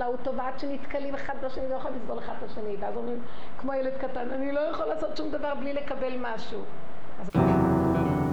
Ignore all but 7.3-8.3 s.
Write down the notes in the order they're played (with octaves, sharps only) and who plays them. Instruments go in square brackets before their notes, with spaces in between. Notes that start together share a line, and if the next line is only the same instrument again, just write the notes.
[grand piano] F#1 E2 C3 F#3 [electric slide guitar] E3
[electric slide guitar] E3
D3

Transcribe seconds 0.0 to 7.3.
לה, הוא טובה, עד שנתקלים אחד בשני, לא יכול לסבול אחד את השני. ואז אומרים, כמו ילד קטן, אני לא יכול לעשות שום דבר בלי לקבל משהו. אז